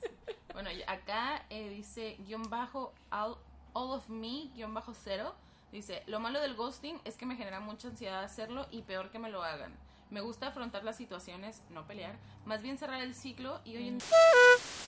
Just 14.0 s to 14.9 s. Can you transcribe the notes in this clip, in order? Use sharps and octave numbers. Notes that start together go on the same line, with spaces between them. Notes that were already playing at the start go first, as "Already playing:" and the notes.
E5
B4